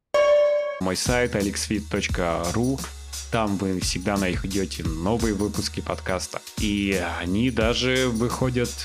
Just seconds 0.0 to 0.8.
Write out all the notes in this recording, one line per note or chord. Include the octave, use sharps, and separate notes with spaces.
C#5 D5